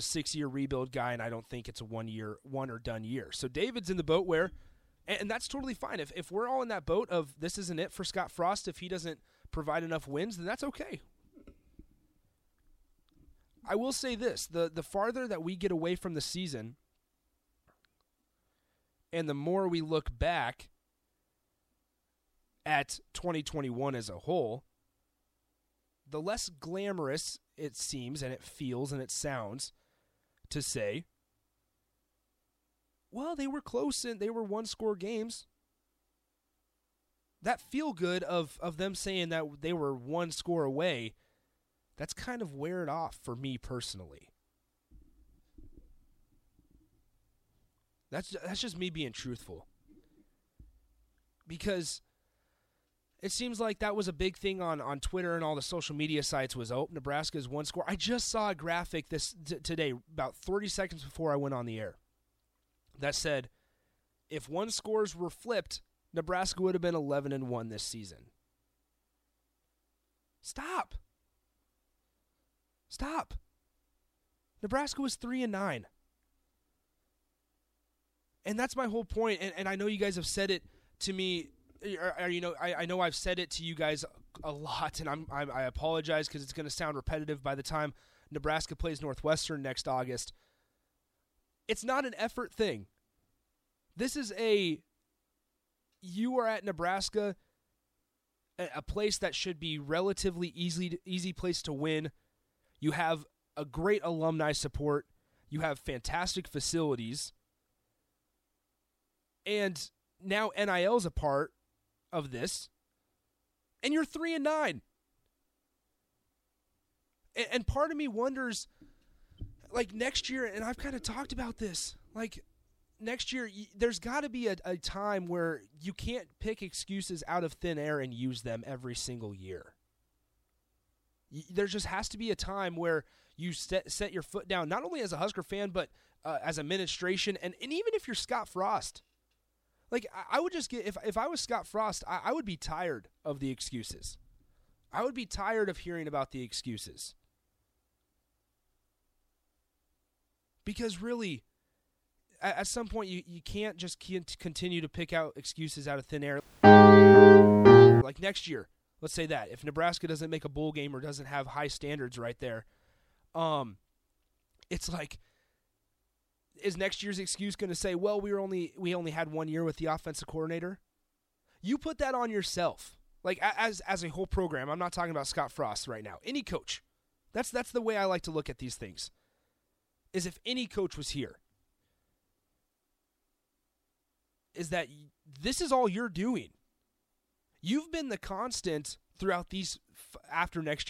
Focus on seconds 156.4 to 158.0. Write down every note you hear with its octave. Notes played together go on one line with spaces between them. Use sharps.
G#2 G4
G#2
A#2 G4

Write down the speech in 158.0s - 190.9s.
Like next year, let's say that if Nebraska doesn't make a bowl game or doesn't have high standards right there, um, it's like is next year's excuse going to say, well, we were only we only had one year with the offensive coordinator? You put that on yourself. Like as as a whole program. I'm not talking about Scott Frost right now. Any coach. That's that's the way I like to look at these things. Is if any coach was here is that this is all you're doing. You've been the constant throughout these after next